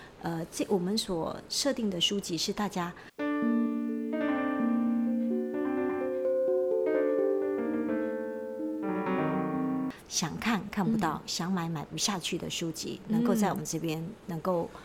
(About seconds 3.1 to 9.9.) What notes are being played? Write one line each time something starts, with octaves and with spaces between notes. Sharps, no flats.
D4 A4
A#3
A#3
A4
D#4 A4
D4
C4
D4 D#4
A#3
A#3
C5
F#4
D4 F#4
C4
D4 F#4
C4
C5
C5
F#4
A4
D#4
D4 C5
G4
D4 C5
A#3
D#4
A#3
A3 C5
C5
C5
D#4
G3 A4
F#3
G3
F#3 C4
D#3
F#3 A4
C4